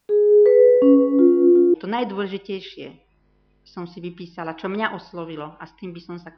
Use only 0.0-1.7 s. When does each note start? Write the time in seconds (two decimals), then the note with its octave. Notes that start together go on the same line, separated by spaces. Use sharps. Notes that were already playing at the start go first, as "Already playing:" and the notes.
0.09 G#4
0.46 B4
0.82 C#4
1.19 F4
1.55 F4